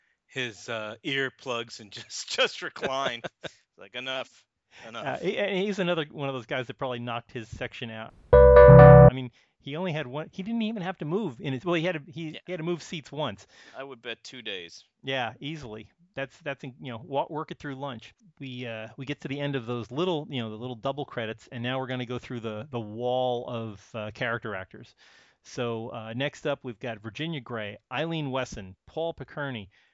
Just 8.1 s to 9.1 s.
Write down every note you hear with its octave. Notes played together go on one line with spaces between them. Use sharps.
C2 B4 D5
B4 D5
C3 E3
D5 F#5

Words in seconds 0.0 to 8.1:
his uh, earplugs and just just reclined. like enough. Enough. Uh, he's another one of those guys that probably knocked his section out.